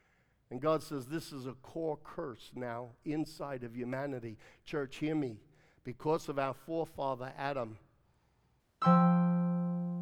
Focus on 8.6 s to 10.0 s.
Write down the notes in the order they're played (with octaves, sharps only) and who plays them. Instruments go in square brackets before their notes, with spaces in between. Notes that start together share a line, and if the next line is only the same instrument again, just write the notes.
[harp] F3 G5 C6 E6